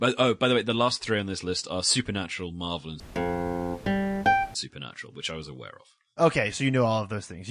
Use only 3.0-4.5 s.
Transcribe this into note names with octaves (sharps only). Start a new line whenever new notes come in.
F2
G3
G5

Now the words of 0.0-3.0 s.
But oh, by the way, the last three on this list are Supernatural, Marvel, and